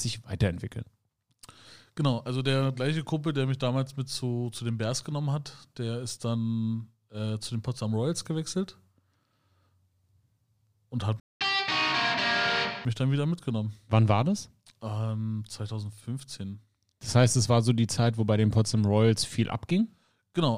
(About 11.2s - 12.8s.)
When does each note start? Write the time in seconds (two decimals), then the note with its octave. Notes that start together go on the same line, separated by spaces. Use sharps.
11.42 G4
11.69 D#4 F#4
11.94 A#3 C4
12.18 G3 A#3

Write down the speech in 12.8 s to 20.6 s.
mich dann wieder mitgenommen. Wann war das? Ähm, 2015. Das heißt, es war so die Zeit, wo bei den Potsdam Royals viel abging? Genau,